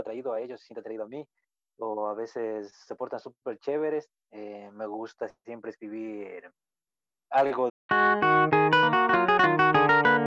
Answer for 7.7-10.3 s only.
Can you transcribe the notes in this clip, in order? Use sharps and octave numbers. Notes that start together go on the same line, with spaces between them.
G#3 F#4
D#3 F#4
D#3 G#4
B4
A#3
F#4
F#4
F#3 F4
G#4
F#4
D#3 F4
F#4
D3 G#4
A#4
A#3 B4